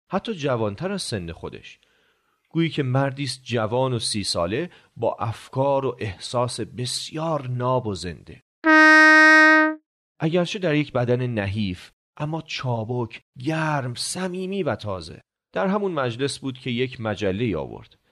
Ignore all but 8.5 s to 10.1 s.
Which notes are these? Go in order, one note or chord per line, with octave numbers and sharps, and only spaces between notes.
D#4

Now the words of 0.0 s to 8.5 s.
حتی جوانتر از سن خودش. گویی که مردیست جوان و سی ساله با افکار و احساس بسیار ناب و زنده.